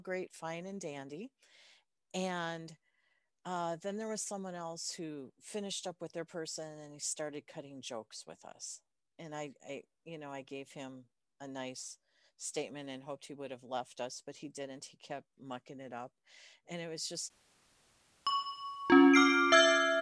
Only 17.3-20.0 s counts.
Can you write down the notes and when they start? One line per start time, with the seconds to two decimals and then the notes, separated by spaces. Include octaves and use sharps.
18.27 C#6
18.90 C#4 F4
19.14 D6 F6 C7 D7
19.52 E5 E6 F6 G#6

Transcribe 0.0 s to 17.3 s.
great, fine, and dandy. And uh, then there was someone else who finished up with their person and he started cutting jokes with us. And I, I, you know, I gave him a nice statement and hoped he would have left us, but he didn't. He kept mucking it up. And it was just